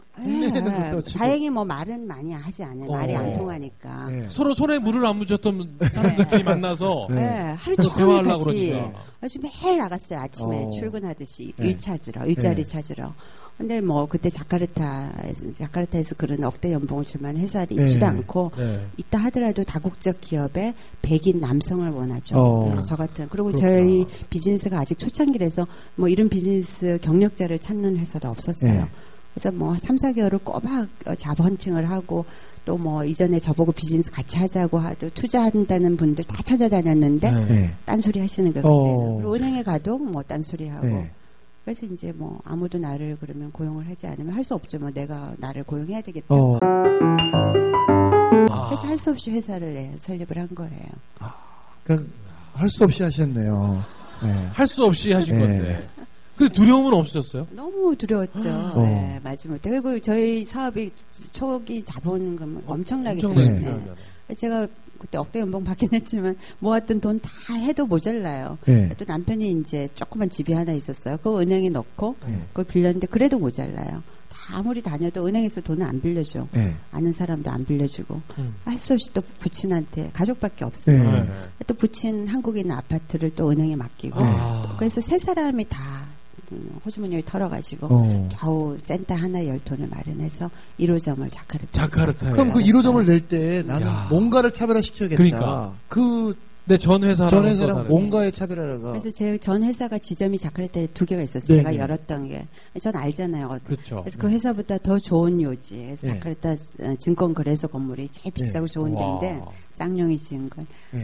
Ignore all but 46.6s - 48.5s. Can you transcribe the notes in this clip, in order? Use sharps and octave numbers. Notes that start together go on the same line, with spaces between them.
F#3
G4
E3
F7
G#1
G4
B5
G2
G#4
A3